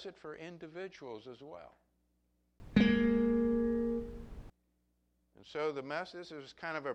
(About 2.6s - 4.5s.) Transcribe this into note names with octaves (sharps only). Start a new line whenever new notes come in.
G#3 A#3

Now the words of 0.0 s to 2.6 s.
it for individuals as well.